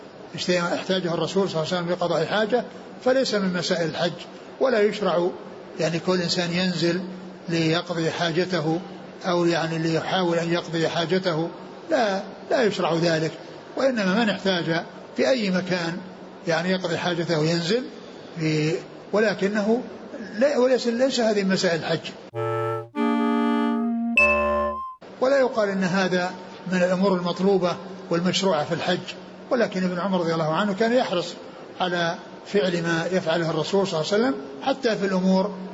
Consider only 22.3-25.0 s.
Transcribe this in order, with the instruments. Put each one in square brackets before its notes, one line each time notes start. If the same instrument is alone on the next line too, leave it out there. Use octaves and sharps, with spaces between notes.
[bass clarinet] A#2 [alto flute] A4
[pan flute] A#3 [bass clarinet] D4 [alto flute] G#4
[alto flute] G#4
[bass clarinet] D2 [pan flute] D5 [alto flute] C6 [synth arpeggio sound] E7